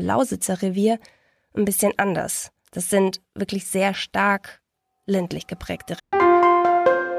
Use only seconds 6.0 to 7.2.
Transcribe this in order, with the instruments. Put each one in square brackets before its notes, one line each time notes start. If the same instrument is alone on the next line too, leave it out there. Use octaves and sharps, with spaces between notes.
[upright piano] G4
[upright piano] F4 [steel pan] C6
[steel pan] C6
F5
C5